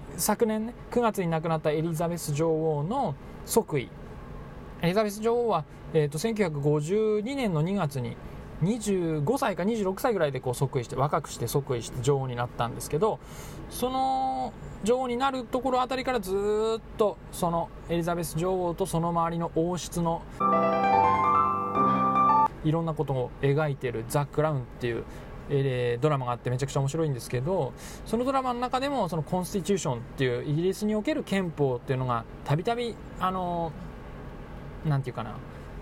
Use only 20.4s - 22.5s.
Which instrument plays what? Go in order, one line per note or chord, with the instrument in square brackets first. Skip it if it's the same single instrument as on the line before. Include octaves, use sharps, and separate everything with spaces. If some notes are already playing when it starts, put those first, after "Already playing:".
Already playing: [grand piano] C2 C3 E3 G3 D6 E6
E5
E5
G5
G5
G1 G2 G3 A5
C6
C6
D6
E6
C2 C3 G3 D6
D6
D6
A5